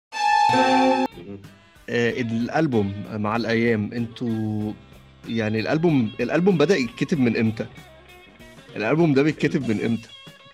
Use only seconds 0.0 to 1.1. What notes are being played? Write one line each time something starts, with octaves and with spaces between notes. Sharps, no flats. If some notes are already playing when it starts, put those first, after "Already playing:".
G#5 A5
C4 F#4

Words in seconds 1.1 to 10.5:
آه الألبوم مع الأيام أنتوا يعني الألبوم الألبوم بدأ يتكتب من إمتى؟ الألبوم ده بيتكتب من إمتى؟